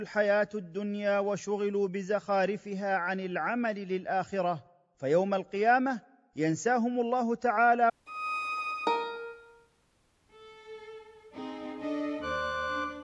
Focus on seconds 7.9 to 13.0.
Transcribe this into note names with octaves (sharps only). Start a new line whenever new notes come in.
D#6
A#4
A4
C4 D#4 G#4
D4 A4 D#5
D#2 C5 D5 D6 F#6
D4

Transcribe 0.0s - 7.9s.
الحياة الدنيا وشغلوا بزخارفها عن العمل للآخرة فيوم القيامة ينساهم الله تعالى